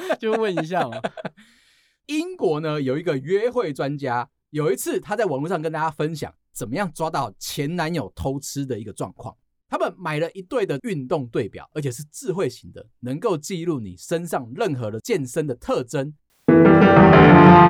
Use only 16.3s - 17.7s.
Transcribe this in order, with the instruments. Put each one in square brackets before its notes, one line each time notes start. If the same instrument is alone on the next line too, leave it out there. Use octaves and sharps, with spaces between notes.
[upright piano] E3
G3
G3
E2
D2
F3
F3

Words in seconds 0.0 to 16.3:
就问一下嘛。英国呢有一个约会专家，有一次他在网络上跟大家分享怎么样抓到前男友偷吃的一个状况。他们买了一对的运动对表，而且是智慧型的，能够记录你身上任何的健身的特征。